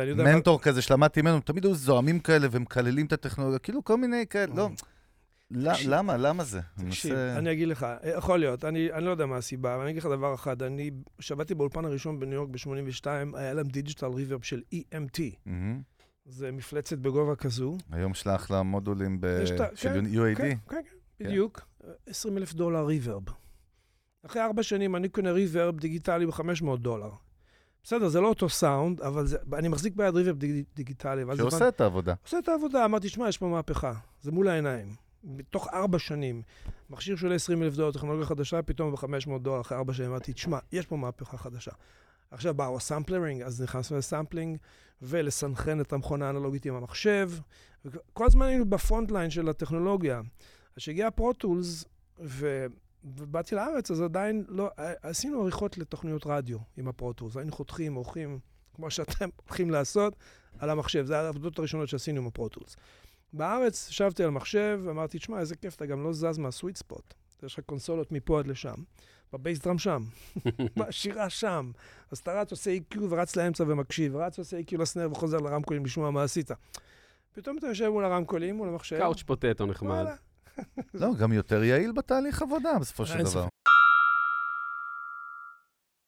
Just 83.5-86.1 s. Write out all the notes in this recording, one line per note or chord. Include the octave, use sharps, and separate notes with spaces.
D6 E6 F6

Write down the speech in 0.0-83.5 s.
אני יודע... מנטור כזה שלמדתי ממנו, תמיד היו זועמים כאלה ומקללים את הטכנולוגיה, כאילו כל מיני כאלה, לא. ל- תקשיב. למה? למה זה? תקשיב, אני אגיד לך, יכול להיות, אני, אני לא יודע מה הסיבה, אבל אני אגיד לך דבר אחד, אני, כשעבדתי באולפן הראשון בניו יורק ב-82, היה להם digital reverb של EMT, מהמם. זה מפלצת בגובה כזו. היום יש לה מודולים ב- ה- של כן, UAD. כן, כן, כן, בדיוק, 20 אלף דולר reverb. אחרי ארבע שנים אני קונה reverb דיגיטלי ב-500 דולר. בסדר, זה לא אותו סאונד, אבל זה, אני מחזיק ביד reverb דיג, דיגיטלי. שעושה את העבודה. עושה את העבודה, אמרתי, שמע, יש פה מהפכה, זה מול העיניים. בתוך ארבע שנים, מכשיר שעולה 20 אלף דולר, טכנולוגיה חדשה, פתאום ב-500 דולר אחרי ארבע שנים, אמרתי, תשמע, יש פה מהפכה חדשה. עכשיו באו ה sampling, אז נכנסנו ל sampling, ולסנכרן את המכונה האנלוגית עם המחשב. כל הזמן היינו ב front line של הטכנולוגיה. אז כשהגיע פרוטולס, ו... ובאתי לארץ, אז עדיין לא... עשינו עריכות לתוכניות רדיו עם הפרוטולס. היינו חותכים, עורכים, כמו שאתם הולכים לעשות, על המחשב. זה העבודות הראשונות שעשינו עם הפרוטולס. בארץ ישבתי על מחשב ואמרתי, תשמע, איזה כיף, אתה גם לא זז מה sweet spot. יש לך קונסולות מפה עד לשם. ב bass drum שם, בשירה שם. אז אתה רץ, עושה EQ ורץ לאמצע ומקשיב, רץ, עושה EQ ל snare וחוזר לרמקולים לשמוע מה עשית. פתאום אתה יושב מול הרמקולים, מול המחשב. קאוץ' פוטטו נחמד. לא, גם יותר יעיל בתהליך עבודה בסופו של אין דבר.